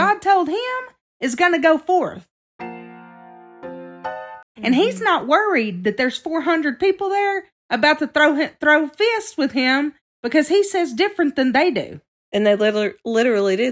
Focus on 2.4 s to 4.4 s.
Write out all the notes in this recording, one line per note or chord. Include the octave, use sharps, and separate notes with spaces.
F3 A#3 F4 F#5 C7 E7
F3 C4 F4
C5 D#5 F#5 A5 D#6 F#6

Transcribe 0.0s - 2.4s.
God told him is going to go forth.